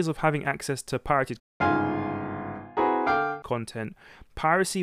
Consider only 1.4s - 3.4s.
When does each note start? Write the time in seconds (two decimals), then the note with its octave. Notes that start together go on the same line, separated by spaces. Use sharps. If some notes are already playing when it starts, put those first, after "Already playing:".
1.60 G1 G#2 C#3 F4 F5 G#5
2.77 C4 E4 F#4 G#4 B4 A#5
3.06 D3 F5 G5 D6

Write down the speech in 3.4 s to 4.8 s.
content, piracy